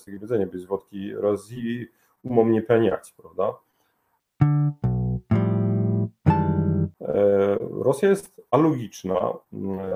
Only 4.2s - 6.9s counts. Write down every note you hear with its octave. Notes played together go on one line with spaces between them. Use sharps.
D3
B1
A2 F3 G3
F#2 D#3 E3 G3 G#3 A5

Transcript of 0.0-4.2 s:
takie powiedzenie, bez wodki Rosji umom nie peniać, prawda?